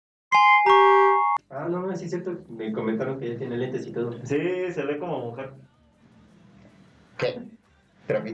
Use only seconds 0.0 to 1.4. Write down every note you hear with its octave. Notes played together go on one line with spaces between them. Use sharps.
G#5 C6 C7
G4 A#5 C#6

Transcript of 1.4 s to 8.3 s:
Ah, no, sí es cierto. Me comentaron que ya tiene lentes y todo. Sí, se ve como mujer. ¿Qué? Trapito.